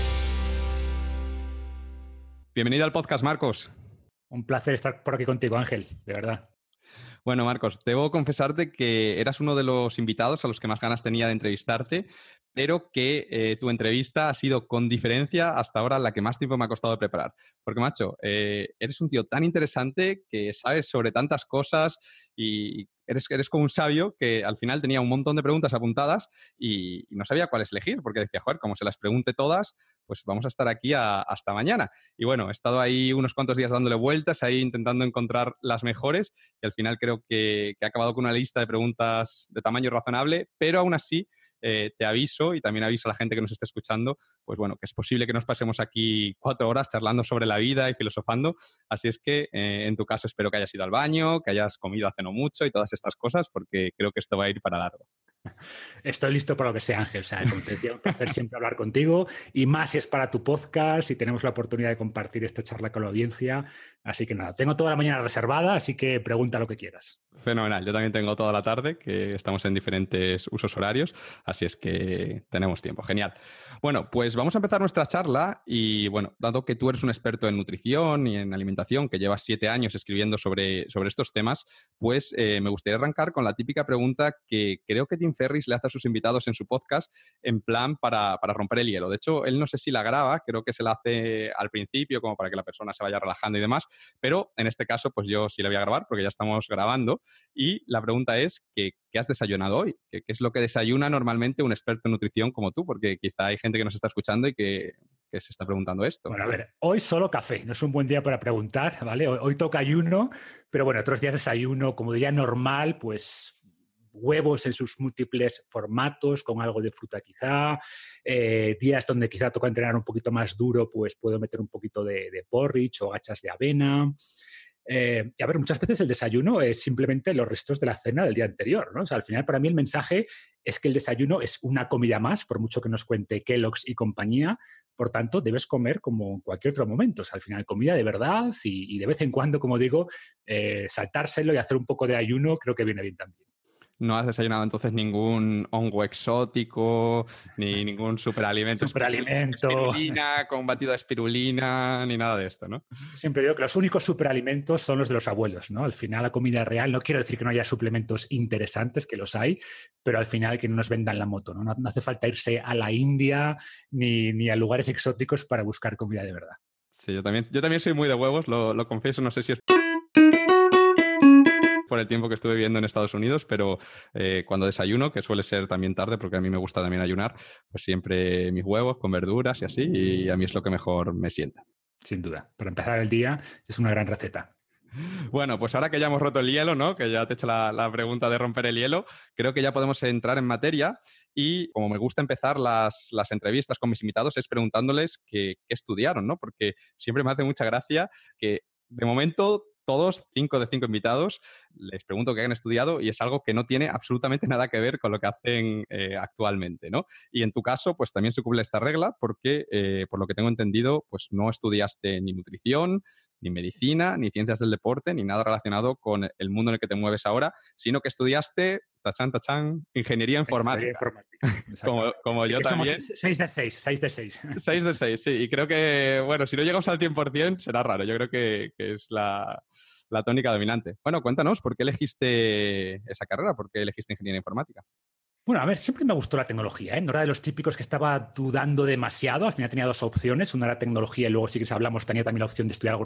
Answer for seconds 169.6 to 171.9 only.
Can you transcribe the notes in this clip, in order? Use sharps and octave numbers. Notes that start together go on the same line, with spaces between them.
F#4
E4
D#4
E4
F#4
F#4
E4
C#4
E4
E4